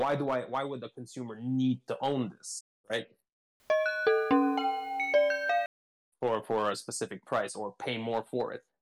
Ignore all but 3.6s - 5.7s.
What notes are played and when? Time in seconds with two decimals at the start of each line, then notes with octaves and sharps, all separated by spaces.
3.70 D#5
3.86 F#6
4.07 A4
4.31 C#4
4.57 G5
5.00 C#7
5.14 D5
5.30 G6
5.49 F5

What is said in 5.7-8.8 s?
for for a specific price or pay more for it